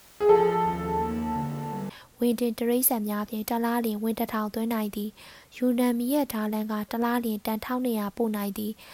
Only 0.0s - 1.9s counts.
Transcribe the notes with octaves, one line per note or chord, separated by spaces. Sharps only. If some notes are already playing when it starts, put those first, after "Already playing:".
G#4
F3 A4
D#2
A#3
D3
G3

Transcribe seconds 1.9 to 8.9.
ဝင်တင်တရိษံများဖြင့်တလားလျင်ဝင်တထောင်သွင်းနိုင်သည် ယူနန်မီရဲ့ဓာလန်ကတလားလျင်တန်1200ပို့နိုင်သည်